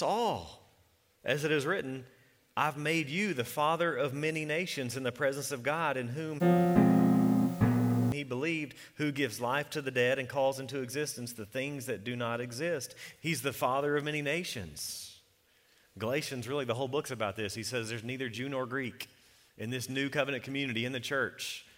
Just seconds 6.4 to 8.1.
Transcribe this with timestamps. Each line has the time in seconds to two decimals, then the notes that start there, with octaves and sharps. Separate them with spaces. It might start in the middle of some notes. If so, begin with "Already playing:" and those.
Already playing: F3 F#3
6.76 B2 G#3 C4
7.60 A#2 F#3 B3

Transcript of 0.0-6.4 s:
all. As it is written, I've made you the father of many nations in the presence of God, in whom